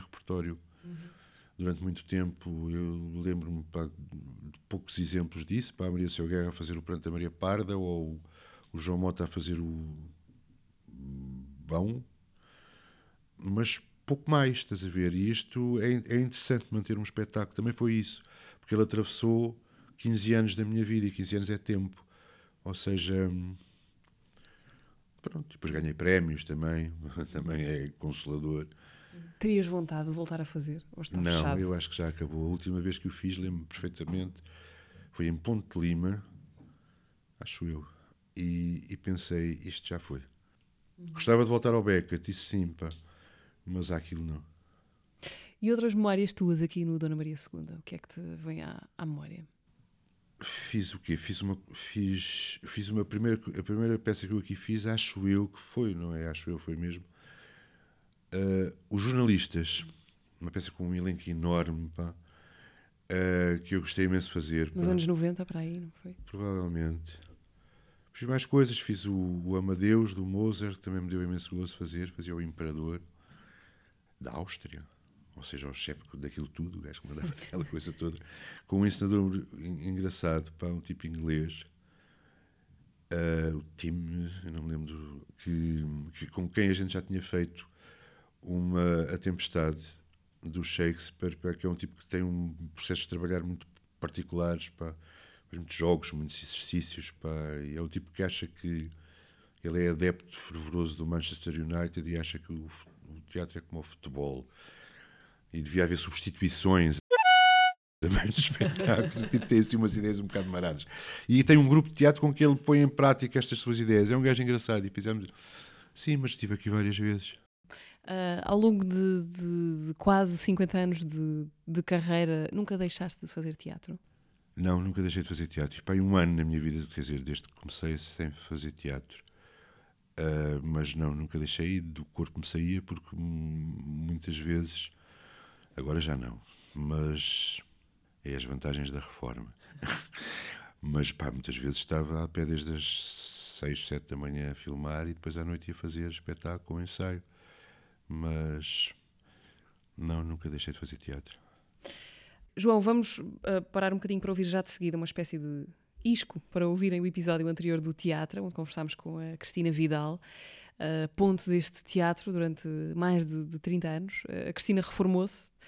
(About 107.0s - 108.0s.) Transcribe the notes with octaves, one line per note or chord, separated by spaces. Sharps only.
B4
A5
F#5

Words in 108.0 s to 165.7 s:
a meio de espetáculos, tipo, tem assim umas ideias um bocado maradas. E tem um grupo de teatro com que ele põe em prática estas suas ideias. É um gajo engraçado e fizemos. Sim, mas estive aqui várias vezes. Uh, ao longo de, de, de, quase 50 anos de, de, carreira, nunca deixaste de fazer teatro? Não, nunca deixei de fazer teatro. Tive um ano na minha vida, quer dizer, desde que comecei sem fazer teatro. Uh, mas não, nunca deixei do corpo me saía porque muitas vezes, agora já não, mas é as vantagens da reforma. mas pá, muitas vezes estava a pé desde as 6, 7 da manhã a filmar e depois à noite ia fazer espetáculo, ensaio. Mas não, nunca deixei de fazer teatro. João, vamos uh, parar um bocadinho para ouvir já de seguida uma espécie de isco para ouvirem o episódio anterior do teatro, onde conversámos com a Cristina Vidal, uh, ponto deste teatro durante mais de, de 30 anos. Uh, a Cristina reformou-se